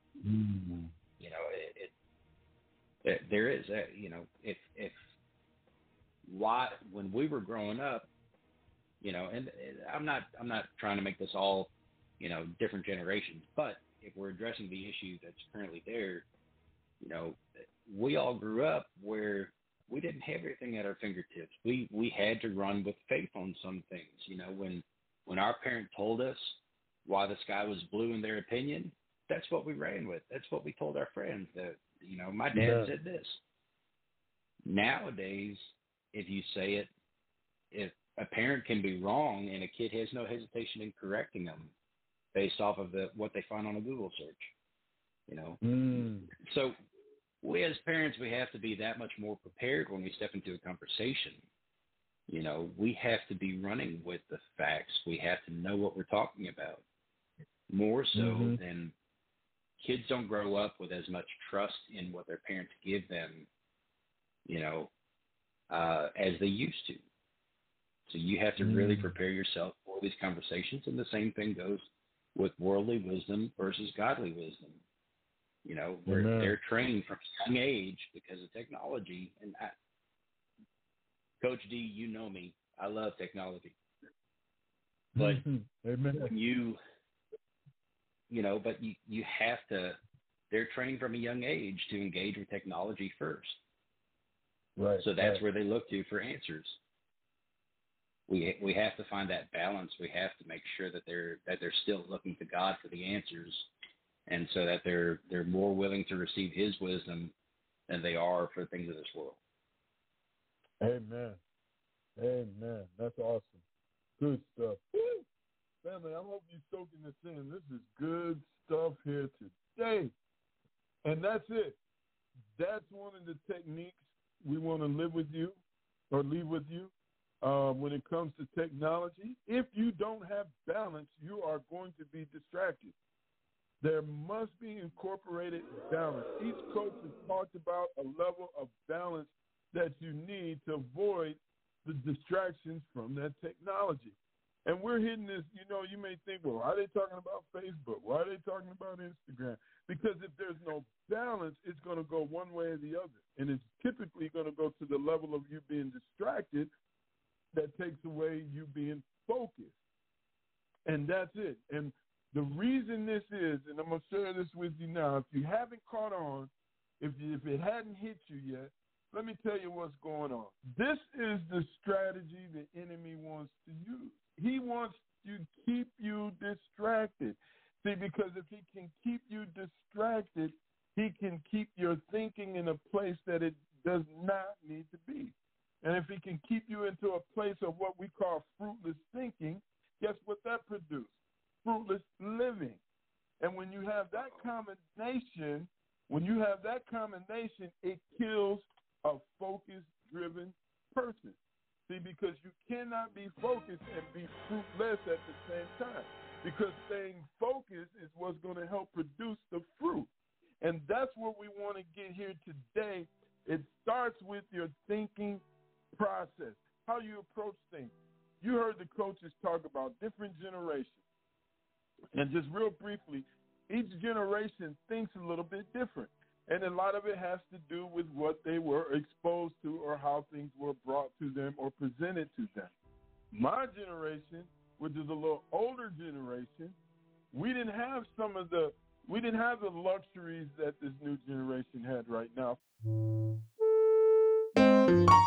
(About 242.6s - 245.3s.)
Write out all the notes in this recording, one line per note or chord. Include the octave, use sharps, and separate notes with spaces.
A2
A4
G#3 C4
G2 F3
A#5 C#6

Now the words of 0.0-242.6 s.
Mm-hmm. You know, it, it, there is a you know if if why when we were growing up, you know, and I'm not I'm not trying to make this all you know different generations, but if we're addressing the issue that's currently there, you know, we all grew up where we didn't have everything at our fingertips. We we had to run with faith on some things. You know, when when our parent told us why the sky was blue in their opinion, that's what we ran with. That's what we told our friends. That you know, my dad Yeah. said this. Nowadays, if you say it, if a parent can be wrong and a kid has no hesitation in correcting them based off of the what they find on a Google search. You know, Mm. so we as parents we have to be that much more prepared when we step into a conversation. You know, we have to be running with the facts. We have to know what we're talking about. More so Mhm. than kids don't grow up with as much trust in what their parents give them, you know, uh, as they used to. So you have to really Mm. prepare yourself for these conversations, and the same thing goes with worldly wisdom versus godly wisdom. You know, where Amen. they're trained from a young age because of technology. And I, Coach D, you know me. I love technology. But Mhm. Amen. when you you know but you you have to they're trained from a young age to engage with technology first Right. so that's right. where they look to for answers we we have to find that balance we have to make sure that they're that they're still looking to god for the answers and so that they're they're more willing to receive his wisdom than they are for things of this world Amen. Amen. That's awesome. Good stuff. Woo! Family, I hope you're soaking this in. This is good stuff here today. And that's it. That's one of the techniques we want to live with you or leave with you uh, when it comes to technology. If you don't have balance, you are going to be distracted. There must be incorporated balance. Each coach has talked about a level of balance that you need to avoid the distractions from that technology. And we're hitting this, you know, you may think, well, why are they talking about Facebook? Why are they talking about Instagram? Because if there's no balance, it's going to go one way or the other. And it's typically going to go to the level of you being distracted that takes away you being focused. And that's it. And the reason this is, and I'm going to share this with you now, if you haven't caught on, if, you, if it hadn't hit you yet, let me tell you what's going on. This is the strategy the enemy wants to use. He wants to keep you distracted. See, because if he can keep you distracted, he can keep your thinking in a place that it does not need to be. And if he can keep you into a place of what we call fruitless thinking, guess what that produces? Fruitless living. And when you have that combination, when you have that combination, it kills a focus driven person. See, because you cannot be focused and be fruitless at the same time. Because staying focused is what's going to help produce the fruit. And that's what we want to get here today. It starts with your thinking process, how you approach things. You heard the coaches talk about different generations. And just real briefly, each generation thinks a little bit different. And a lot of it has to do with what they were exposed to or how things were brought to them or presented to them. My generation, which is a little older generation, we didn't have some of the we didn't have the luxuries that this new generation had right now.